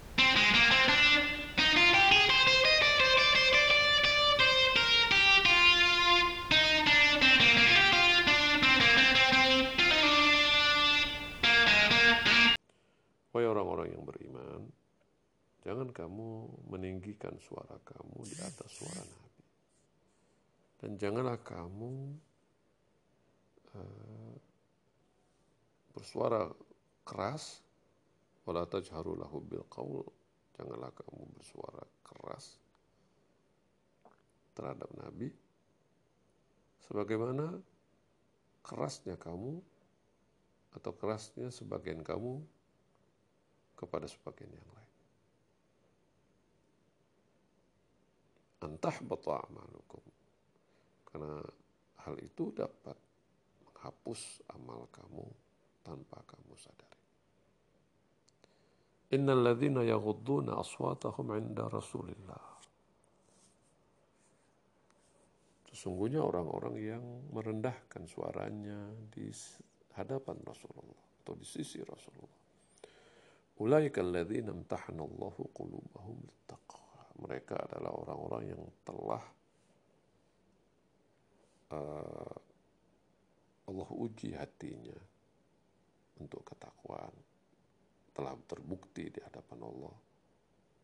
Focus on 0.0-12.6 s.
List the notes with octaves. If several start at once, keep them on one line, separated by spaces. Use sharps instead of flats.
C4
G#3
A#3
C4
D4
D#4
F4
G4
G#4
C5
C5
D#5
D5
C5
D5
C5
D5
D5
D5
C5
A#4
G4
F4
D#4
D4
C4
A#3
A#3
F4
G4
F4
D4
C4
A#3
C4
C4
C4
F4
D#4
D4
A#3
G#3
A#3
G#3
A#3